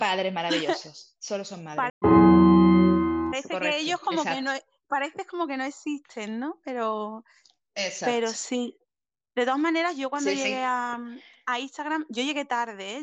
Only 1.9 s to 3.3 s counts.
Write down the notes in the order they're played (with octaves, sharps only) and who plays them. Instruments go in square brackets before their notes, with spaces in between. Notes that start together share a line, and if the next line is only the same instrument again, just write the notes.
[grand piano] E2 G#4 [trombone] F#3 [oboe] C6